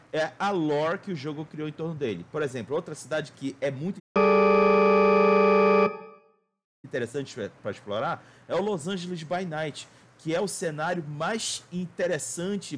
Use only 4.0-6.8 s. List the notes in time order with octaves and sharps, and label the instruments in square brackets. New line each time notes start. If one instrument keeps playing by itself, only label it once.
[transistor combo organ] G3 G#4 A4 D5 D6 D#6